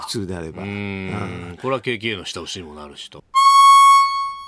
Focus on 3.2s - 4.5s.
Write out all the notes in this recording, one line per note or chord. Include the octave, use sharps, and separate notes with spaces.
C#6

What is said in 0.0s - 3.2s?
普通であれば。うーん。これは景気への下押しにもなるしと。